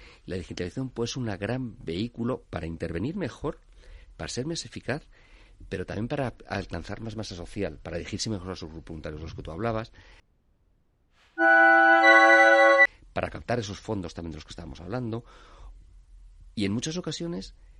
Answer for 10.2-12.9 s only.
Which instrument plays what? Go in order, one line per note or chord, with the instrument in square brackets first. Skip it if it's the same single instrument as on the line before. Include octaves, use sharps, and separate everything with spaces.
[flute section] E4 G5 F#6
[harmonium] C#5 [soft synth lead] B6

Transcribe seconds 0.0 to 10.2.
La digitalización puede ser un gran vehículo para intervenir mejor, para ser más eficaz, pero también para alcanzar más masa social, para dirigirse mejor a sus voluntarios, de los que tú hablabas,